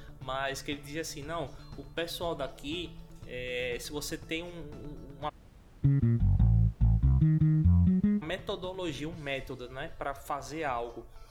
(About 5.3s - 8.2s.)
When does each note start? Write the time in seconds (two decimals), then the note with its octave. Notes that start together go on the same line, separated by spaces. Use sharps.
5.84 C#3
6.02 A#2
6.20 F#1
6.39 A1
6.81 A1
7.03 C2
7.21 D#3
7.41 D#3
7.64 F2
7.87 F#3
8.04 G#3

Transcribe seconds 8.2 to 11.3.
metodologia, um método, né, para fazer algo,